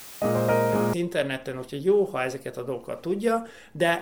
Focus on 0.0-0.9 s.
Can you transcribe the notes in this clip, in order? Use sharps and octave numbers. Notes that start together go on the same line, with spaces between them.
A#2 G#3 D#5
C5
A#4 D#5
A#2 G#3